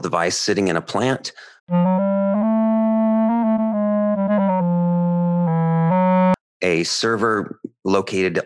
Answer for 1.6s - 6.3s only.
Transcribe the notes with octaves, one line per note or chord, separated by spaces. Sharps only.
F3
F#3
G3
G#3
A3
A#3
A3
A3
G#3
G3
G#3
G3
F#3
F3
E3
F#3